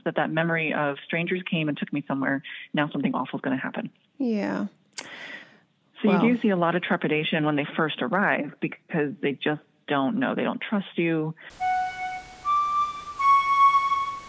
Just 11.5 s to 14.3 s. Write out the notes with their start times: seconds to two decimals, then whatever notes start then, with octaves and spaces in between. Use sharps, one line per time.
11.59 F#5
12.45 D6
13.19 C#6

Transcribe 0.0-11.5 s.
that that memory of strangers came and took me somewhere, now something awful is going to happen. Yeah. So Wow. you do see a lot of trepidation when they first arrive because they just don't know. They don't trust you.